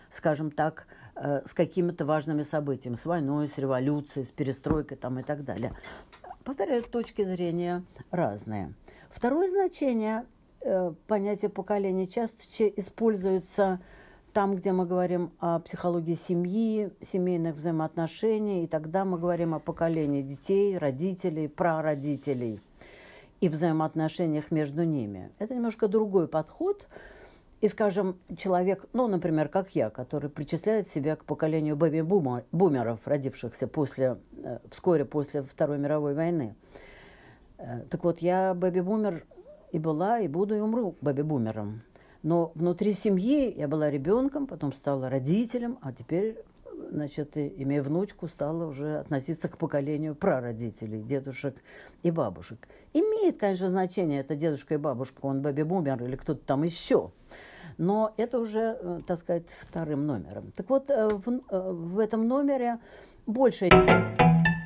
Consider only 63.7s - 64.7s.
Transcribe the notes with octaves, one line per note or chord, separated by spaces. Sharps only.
C4 D#4 E4 F#4
B1 A2 F3 F5
E3 B3
A5